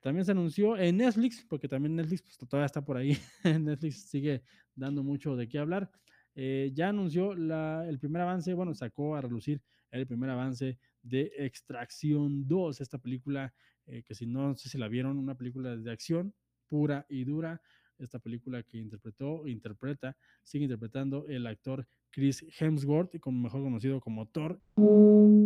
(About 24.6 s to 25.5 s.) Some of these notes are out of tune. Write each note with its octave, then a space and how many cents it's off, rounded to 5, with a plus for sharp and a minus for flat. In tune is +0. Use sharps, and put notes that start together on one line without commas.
G#3 +20